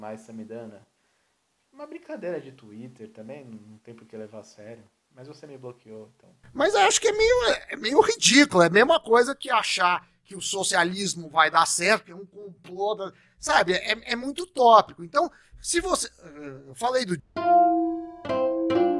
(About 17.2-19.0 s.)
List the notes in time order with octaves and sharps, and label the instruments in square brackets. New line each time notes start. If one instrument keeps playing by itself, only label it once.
[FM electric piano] E4 [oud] F4
[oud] D4
[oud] C4 [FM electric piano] E4
[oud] C4
[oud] D4 [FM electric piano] F4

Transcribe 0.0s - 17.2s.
mais Samidana. Uma brincadeira de Twitter também, não tem por que levar a sério. Mas você me bloqueou, então. Mas eu acho que é meio, é meio ridículo. É a mesma coisa que achar que o socialismo vai dar certo, que é um complô. Da, sabe? É, é muito tópico. Então, se você. Eu falei do